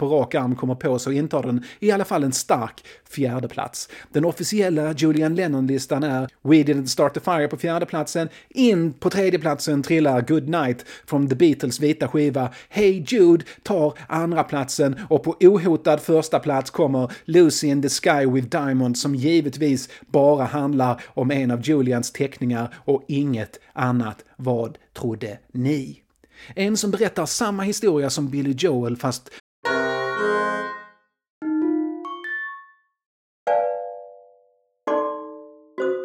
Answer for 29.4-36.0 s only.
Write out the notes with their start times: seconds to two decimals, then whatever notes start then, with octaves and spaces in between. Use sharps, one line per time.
29.65 C3 A#4 C#6 F#6 A#6
30.16 F2 G#3 C5
31.42 D#4
31.62 F4
32.05 C#6
32.24 A6
33.47 B4 D5 F5 G#5 A5
34.87 D#4 A4 D5 A5 C6 D6
35.78 F#4 C5 D#6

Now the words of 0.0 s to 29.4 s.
på rak arm kommer på så intar den i alla fall en stark fjärde plats. Den officiella Julian Lennon-listan är We Didn't Start the Fire på fjärde platsen. In på tredje platsen trillar Good Night från The Beatles vita skiva. Hey Jude tar andra platsen och på ohotad första plats kommer Lucy in the Sky with Diamond som givetvis bara handlar om en av Julians teckningar och inget annat. Vad trodde ni? En som berättar samma historia som Billy Joel fast